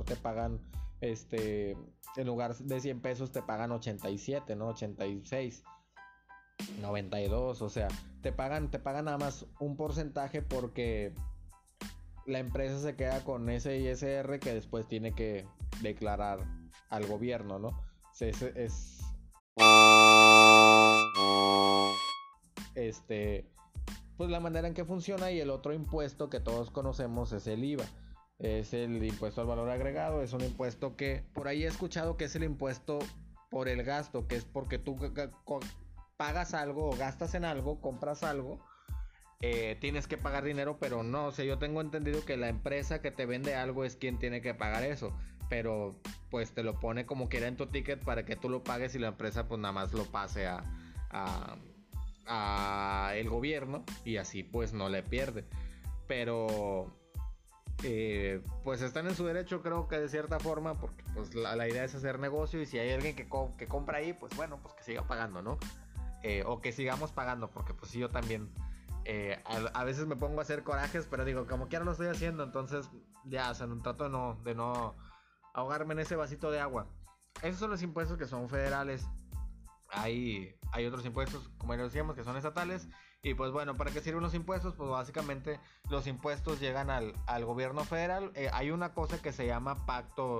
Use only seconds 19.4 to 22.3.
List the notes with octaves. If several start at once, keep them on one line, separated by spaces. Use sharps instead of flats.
A2 D6 E6
G2 C#6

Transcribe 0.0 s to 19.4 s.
te pagan, este, en lugar de 100 pesos te pagan 87, ¿no? 86. 92, o sea, te pagan, te pagan nada más un porcentaje porque la empresa se queda con ese ISR que después tiene que declarar al gobierno, ¿no? es, es,